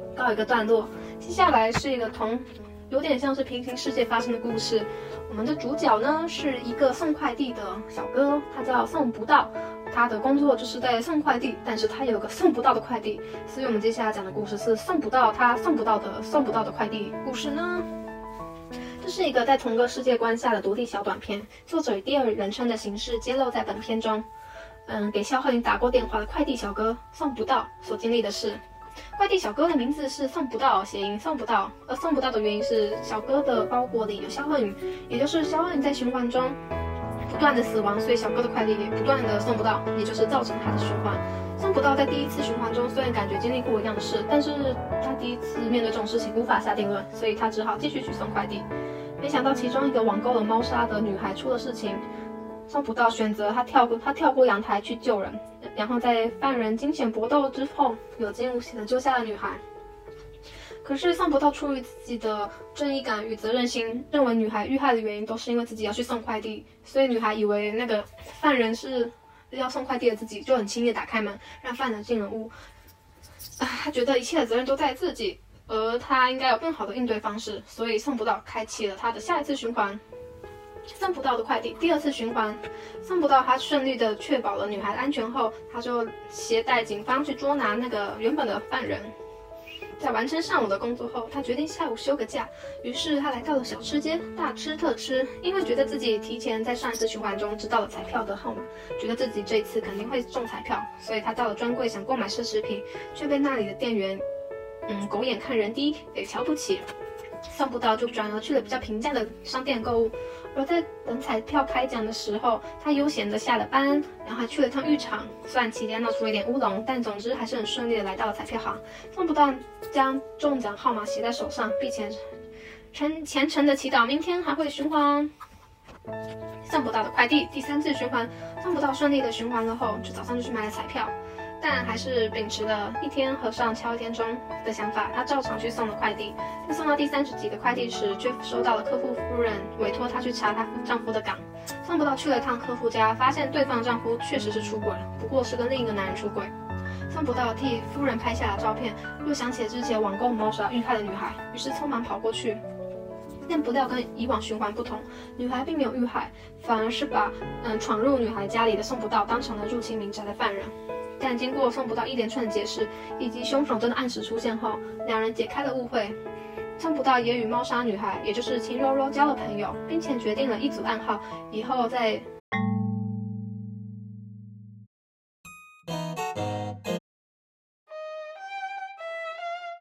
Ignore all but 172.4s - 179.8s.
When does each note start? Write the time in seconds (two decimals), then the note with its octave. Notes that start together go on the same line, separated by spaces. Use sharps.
172.52 A2 G3 A3
175.45 D#6
175.88 E3 B3 D#4
176.17 F#4 A4 F#5 A#5
176.36 G#2 B2 D#3
176.85 F3 G#3 A#3 G#5
177.89 D#5
178.38 G5
178.99 E5
179.41 F5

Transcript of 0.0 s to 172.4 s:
告一个段落。接下来是一个同，有点像是平行世界发生的故事。我们的主角呢是一个送快递的小哥，他叫送不到，他的工作就是在送快递，但是他有个送不到的快递，所以我们接下来讲的故事是送不到他送不到的送不到的快递故事呢。这是一个在同个世界观下的独立小短片，作者以第二人称的形式揭露在本片中，嗯，给肖鹤云打过电话的快递小哥送不到所经历的事。快递小哥的名字是送不到，谐音送不到。而送不到的原因是小哥的包裹里有肖恩，也就是肖恩在循环中不断的死亡，所以小哥的快递也不断的送不到，也就是造成他的循环送不到。在第一次循环中，虽然感觉经历过一样的事，但是他第一次面对这种事情无法下定论，所以他只好继续去送快递。没想到其中一个网购了猫砂的女孩出了事情，送不到，选择他跳过他跳过阳台去救人，然后在犯人惊险搏斗之后，有惊无险的救下了女孩。可是送不到出于自己的正义感与责任心，认为女孩遇害的原因都是因为自己要去送快递，所以女孩以为那个犯人是要送快递的自己，就很轻易打开门让犯人进了屋。啊，她觉得一切的责任都在自己，而她应该有更好的应对方式，所以送不到开启了他的下一次循环。送不到的快递，第二次循环送不到，他顺利的确保了女孩安全后，他就携带警方去捉拿那个原本的犯人。在完成上午的工作后，他决定下午休个假。于是他来到了小吃街，大吃特吃。因为觉得自己提前在上一次循环中知道了彩票的号码，觉得自己这一次肯定会中彩票，所以他到了专柜想购买奢侈品，却被那里的店员，嗯，狗眼看人低，给瞧不起。送不到，就转而去了比较平价的商店购物。而在等彩票开奖的时候，他悠闲的下了班，然后还去了趟浴场。虽然期间闹出了一点乌龙，但总之还是很顺利的来到了彩票行。送不到，将中奖号码写在手上，并且虔虔诚的祈祷明天还会循环。送不到的快递，第三次循环，送不到顺利的循环了后，就早上就去买了彩票。但还是秉持了一天和尚敲一天钟的想法，他照常去送了快递。在送到第三十几个快递时，却收到了客户夫人委托他去查她丈夫的岗。送不到去了趟客户家，发现对方丈夫确实是出轨了，不过是跟另一个男人出轨。送不到替夫人拍下了照片，又想起之前网购猫砂遇害的女孩，于是匆忙跑过去。但不料跟以往循环不同，女孩并没有遇害，反而是把嗯闯入女孩家里的送不到当成了入侵民宅的犯人。但经过送不到一连串的解释，以及凶手真的按时出现后，两人解开了误会。送不到也与猫砂女孩，也就是秦柔柔交了朋友，并且决定了一组暗号，以后在